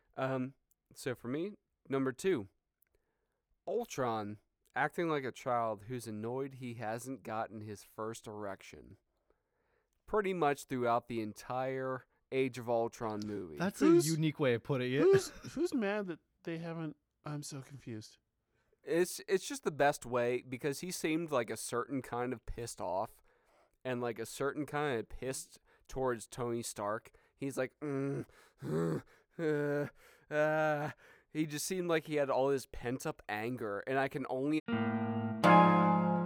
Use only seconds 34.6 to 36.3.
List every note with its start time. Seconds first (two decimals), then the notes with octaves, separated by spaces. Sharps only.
34.68 A2 A#3
35.44 G#2 F3 D5 F5 G#5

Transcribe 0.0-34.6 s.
Um. So for me, number two, Ultron acting like a child who's annoyed he hasn't gotten his first erection. Pretty much throughout the entire Age of Ultron movie. That's Who's- a unique way of putting it. Who's who's mad that they haven't? I'm so confused. it's it's just the best way because he seemed like a certain kind of pissed off and like a certain kind of pissed towards Tony Stark. He's like, mm, uh, uh, he just seemed like he had all his pent up anger, and I can only